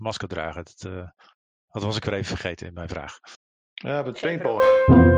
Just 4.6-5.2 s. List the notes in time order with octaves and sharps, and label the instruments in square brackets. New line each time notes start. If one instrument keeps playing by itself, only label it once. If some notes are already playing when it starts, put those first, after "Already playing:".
Already playing: [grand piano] C5
[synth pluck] F2 C3 E3 B3 F4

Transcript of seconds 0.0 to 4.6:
masker dragen. Dat, uh, Dat was ik weer even vergeten in mijn vraag. Ja, met paintball